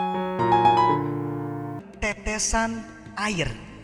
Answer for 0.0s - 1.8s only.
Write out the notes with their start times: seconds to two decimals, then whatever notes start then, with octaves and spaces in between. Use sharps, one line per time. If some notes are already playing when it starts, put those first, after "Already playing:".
Already playing: F#3 G#5
0.14 F#3
0.39 A#2 A#5
0.52 G#5
0.64 A#2 G#5
0.77 B5
0.89 D3